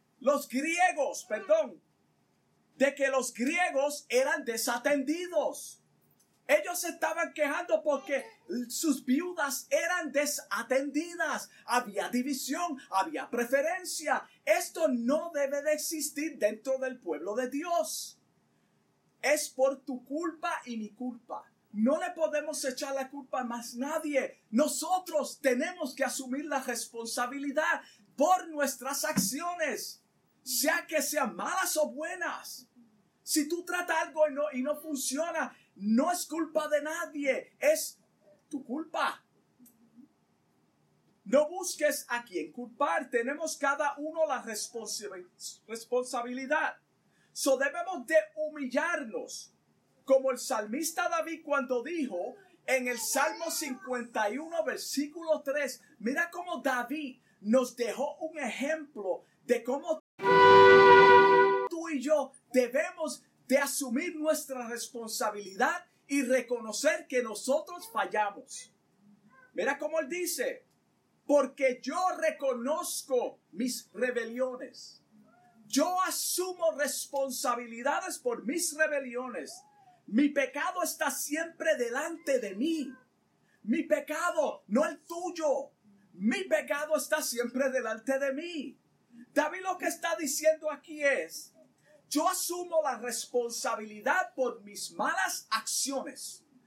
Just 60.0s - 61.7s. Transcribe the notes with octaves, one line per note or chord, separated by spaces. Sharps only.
G4 B4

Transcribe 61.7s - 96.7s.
tú y yo debemos de asumir nuestra responsabilidad y reconocer que nosotros fallamos. Mira cómo él dice, porque yo reconozco mis rebeliones. Yo asumo responsabilidades por mis rebeliones. Mi pecado está siempre delante de mí. Mi pecado, no el tuyo. Mi pecado está siempre delante de mí. David lo que está diciendo aquí es, yo asumo la responsabilidad por mis malas acciones.